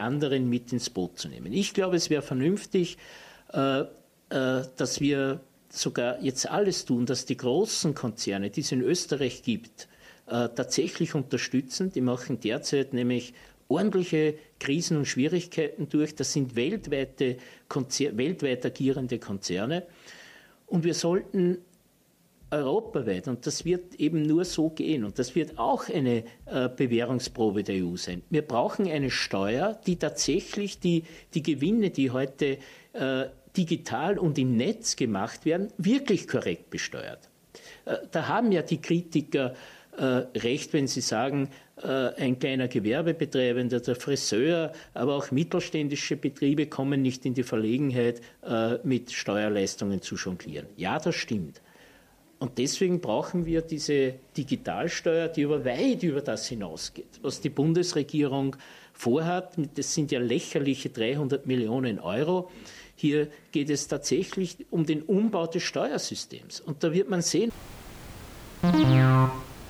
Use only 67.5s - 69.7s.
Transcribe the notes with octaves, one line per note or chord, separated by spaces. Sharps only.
F3
D#4
C3